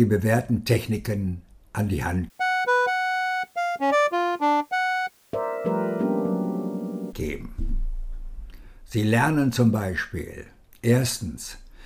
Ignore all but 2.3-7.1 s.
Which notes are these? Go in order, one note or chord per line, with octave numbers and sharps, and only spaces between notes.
F#5
B4
F#5
F5
C#4
D5
F4
D4
F#5
A#4 C5 D5 E5
F3 G3 A3 G4 A#4 B4
G3 A#3 B3 C#4 D4 G4
F#3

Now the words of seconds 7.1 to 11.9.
geben. Sie lernen zum Beispiel erstens